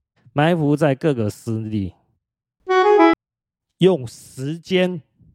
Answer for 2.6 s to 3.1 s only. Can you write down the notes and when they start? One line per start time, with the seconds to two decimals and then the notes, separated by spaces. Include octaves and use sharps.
2.69 F#4
2.84 G#4
2.98 E4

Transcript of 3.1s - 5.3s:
用时间